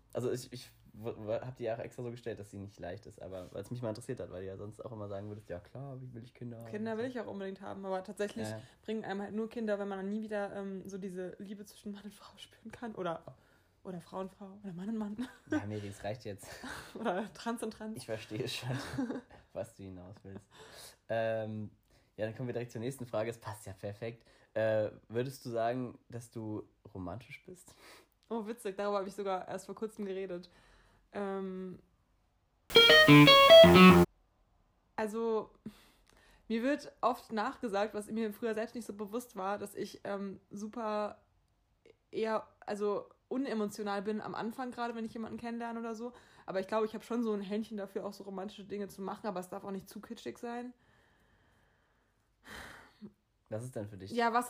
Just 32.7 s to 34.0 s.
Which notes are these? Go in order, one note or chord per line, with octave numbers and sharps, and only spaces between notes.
A#4
D#5
D3
C#5
E5
F2
F#3
F2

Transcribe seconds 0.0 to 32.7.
Also ich, ich habe die auch extra so gestellt, dass sie nicht leicht ist, aber weil es mich mal interessiert hat, weil du ja sonst auch immer sagen würdest, ja klar, wie will ich Kinder haben? Kinder will ich auch unbedingt haben, aber tatsächlich ja. bringen einem halt nur Kinder, wenn man dann nie wieder ähm, so diese Liebe zwischen Mann und Frau spüren kann oder oder Frau und Frau oder Mann und Mann. Ja, Miri, es reicht jetzt. oder Trans und Trans. Ich verstehe schon, was du hinaus willst. Ähm, ja, dann kommen wir direkt zur nächsten Frage. Es passt ja perfekt. Äh, würdest du sagen, dass du romantisch bist? Oh, witzig. Darüber habe ich sogar erst vor kurzem geredet. Ähm,